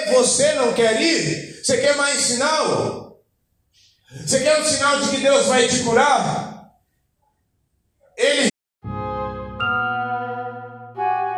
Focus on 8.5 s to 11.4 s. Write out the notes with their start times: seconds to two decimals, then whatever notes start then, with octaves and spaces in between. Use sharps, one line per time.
8.84 C2 G2 A#2 G#4 C5
9.60 A#2 B3 D#6 F6 F7
10.96 F#4 G4 G#5